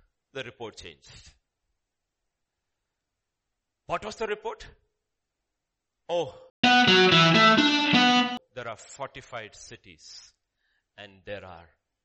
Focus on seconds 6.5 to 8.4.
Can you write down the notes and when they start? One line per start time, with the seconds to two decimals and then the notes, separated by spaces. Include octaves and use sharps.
6.64 B3
6.88 F#3
7.12 E3
7.35 A3
7.58 D4
7.94 B3